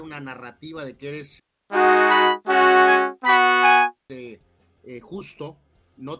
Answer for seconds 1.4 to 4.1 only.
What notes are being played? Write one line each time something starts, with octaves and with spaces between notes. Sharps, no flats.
G#3 D#4 F#4
B5
G#3 C#4 F#4
G#5
B3 F#4 B5
G#5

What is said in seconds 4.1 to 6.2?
eh, eh, justo, no